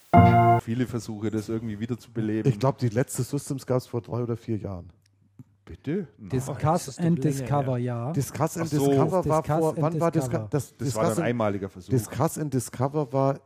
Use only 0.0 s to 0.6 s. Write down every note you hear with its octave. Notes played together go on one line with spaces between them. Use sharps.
A#2 F3 F5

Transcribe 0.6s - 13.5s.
viele Versuche, das irgendwie wieder zu beleben. Ich glaube, die letzte Systems gab es vor drei oder vier Jahren. Bitte? das Discuss doch and Discover, ja. Discuss and so. Discover war Discuss vor. and Wann war Discover. Das, Das war ein einmaliger Versuch. Discuss and Discover war